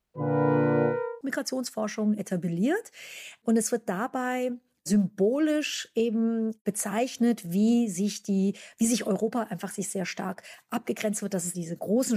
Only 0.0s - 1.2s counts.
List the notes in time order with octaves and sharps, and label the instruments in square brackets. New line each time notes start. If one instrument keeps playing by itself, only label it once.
[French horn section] A#2 D3 [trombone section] A#4 B4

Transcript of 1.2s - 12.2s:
Migrationsforschung etabliert. Und es wird dabei symbolisch eben bezeichnet, wie sich die, wie sich Europa einfach sich sehr stark abgegrenzt wird, dass es diese großen